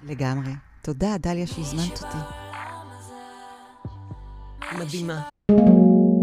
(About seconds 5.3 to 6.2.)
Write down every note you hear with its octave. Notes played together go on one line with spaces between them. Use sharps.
G#3
A#3
F#3